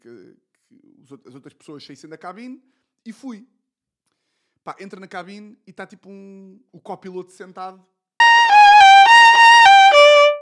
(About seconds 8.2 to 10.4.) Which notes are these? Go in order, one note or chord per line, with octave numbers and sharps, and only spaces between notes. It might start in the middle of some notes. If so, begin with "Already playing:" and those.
Already playing: A#5
G#5
G5
A#5
A#5
G5
D5